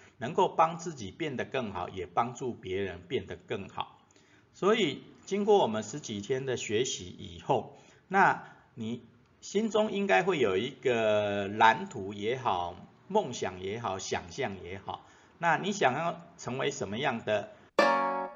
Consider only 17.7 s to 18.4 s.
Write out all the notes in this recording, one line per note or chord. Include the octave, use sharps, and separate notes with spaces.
F#3 A#3 C#4 D5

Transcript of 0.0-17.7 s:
能够帮自己变得更好，也帮助别人变得更好。所以经过我们十几天的学习以后，那你心中应该会有一个蓝图也好，梦想也好，想象也好。那你想要成为什么样的